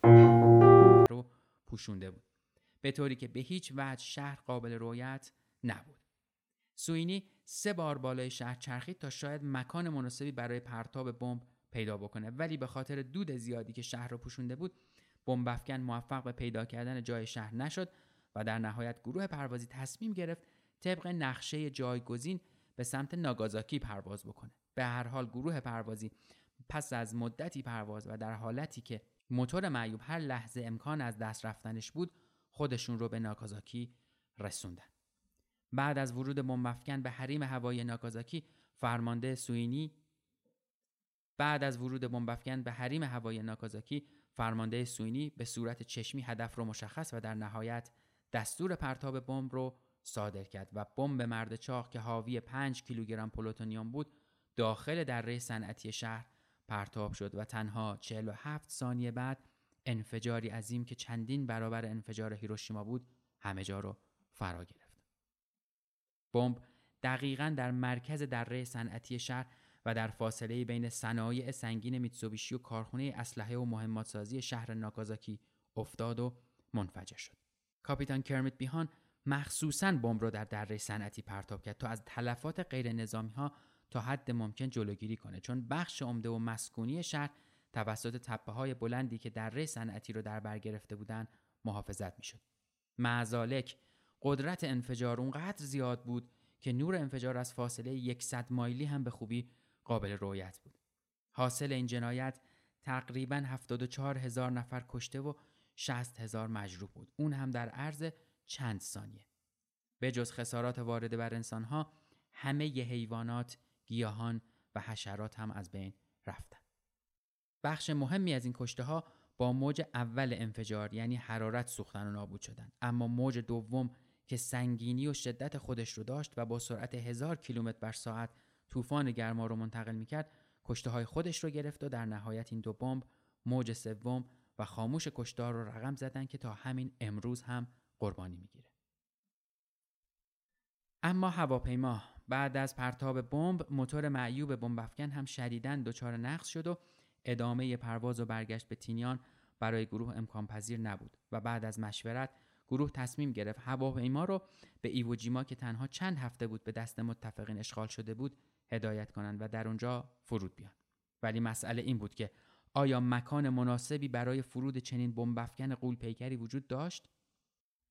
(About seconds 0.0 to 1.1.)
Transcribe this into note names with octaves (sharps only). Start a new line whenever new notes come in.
A#2
A#2
A#2
G4
F#3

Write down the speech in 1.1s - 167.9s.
رو پوشونده بود. به طوری که به هیچ وجه شهر قابل رویت نبود. سوینی سه بار بالای شهر چرخید تا شاید مکان مناسبی برای پرتاب بمب پیدا بکنه. ولی به خاطر دود زیادی که شهر رو پوشونده بود بمب افکن موفق به پیدا کردن جای شهر نشد و در نهایت گروه پروازی تصمیم گرفت طبق نقشه جایگزین به سمت ناگازاکی پرواز بکنه. به هر حال گروه پروازی پس از مدتی پرواز و در حالتی که موتور معیوب هر لحظه امکان از دست رفتنش بود خودشون رو به ناگازاکی رسوندن. بعد از ورود بمب به حریم هوایی ناگازاکی فرمانده سوینی بعد از ورود بمب به حریم هوایی ناکازاکی فرمانده سوینی به صورت چشمی هدف رو مشخص و در نهایت دستور پرتاب بمب رو صادر کرد و بمب مرد چاق که حاوی 5 کیلوگرم پلوتونیوم بود داخل دره صنعتی شهر پرتاب شد و تنها 47 ثانیه بعد انفجاری عظیم که چندین برابر انفجار هیروشیما بود همه جا رو فرا گرفت. بمب دقیقا در مرکز دره صنعتی شهر و در فاصله بین صنایع سنگین میتسوبیشی و کارخانه اسلحه و مهماتسازی شهر ناکازاکی افتاد و منفجر شد. کاپیتان کرمیت بیهان مخصوصا بمب را در دره صنعتی پرتاب کرد تا از تلفات غیر نظامی ها تا حد ممکن جلوگیری کنه چون بخش عمده و مسکونی شهر توسط تپه های بلندی که دره صنعتی رو در بر گرفته بودند محافظت می‌شد. معزالک قدرت انفجار اونقدر زیاد بود که نور انفجار از فاصله 100 مایلی هم به خوبی قابل رویت بود. حاصل این جنایت تقریبا 74 هزار نفر کشته و 60 هزار مجروح بود. اون هم در عرض چند ثانیه. به جز خسارات وارده بر انسانها همه ی حیوانات، گیاهان و حشرات هم از بین رفتن. بخش مهمی از این کشته ها با موج اول انفجار یعنی حرارت سوختن و نابود شدن اما موج دوم که سنگینی و شدت خودش رو داشت و با سرعت هزار کیلومتر بر ساعت طوفان گرما رو منتقل می‌کرد کشته های خودش رو گرفت و در نهایت این دو بمب موج سوم و خاموش کشتار رو رقم زدن که تا همین امروز هم قربانی می‌گیره. اما هواپیما بعد از پرتاب بمب موتور معیوب بمب افکن هم شدیداً دچار نقص شد و ادامه پرواز و برگشت به تینیان برای گروه امکان پذیر نبود و بعد از مشورت گروه تصمیم گرفت هواپیما رو به ایووجیما که تنها چند هفته بود به دست متفقین اشغال شده بود هدایت کنند و در اونجا فرود بیان. ولی مسئله این بود که آیا مکان مناسبی برای فرود چنین بمبافکن قول پیکری وجود داشت؟